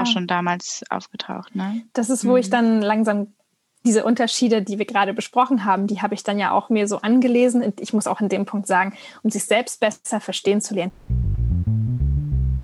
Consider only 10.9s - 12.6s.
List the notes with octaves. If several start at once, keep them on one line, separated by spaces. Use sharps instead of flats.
B1
G1
A#1
F2
A2
B2
C#2
D3
C2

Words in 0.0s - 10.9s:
auch schon damals aufgetaucht, ne? Das ist, wo mhm. ich dann langsam diese Unterschiede, die wir gerade besprochen haben, die habe ich dann ja auch mir so angelesen. Und ich muss auch in dem Punkt sagen, um sich selbst besser verstehen zu lernen,